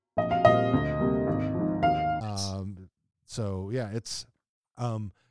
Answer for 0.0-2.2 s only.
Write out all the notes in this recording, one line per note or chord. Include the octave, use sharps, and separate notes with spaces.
A#1 D#5
F5
A#2 G3 C4 D#5
D2
C3 G3 A#3
G#1
G#2 F3
D#2 F5